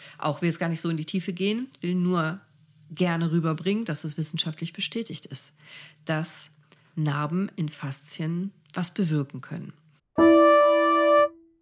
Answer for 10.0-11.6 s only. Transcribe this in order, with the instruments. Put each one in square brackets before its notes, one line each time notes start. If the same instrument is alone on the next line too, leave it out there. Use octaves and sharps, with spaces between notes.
[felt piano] E4 [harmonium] D5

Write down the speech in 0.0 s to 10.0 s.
Auch will jetzt gar nicht so in die Tiefe gehen, will nur gerne rüberbringen, dass es wissenschaftlich bestätigt ist, dass Narben in Faszien was bewirken können.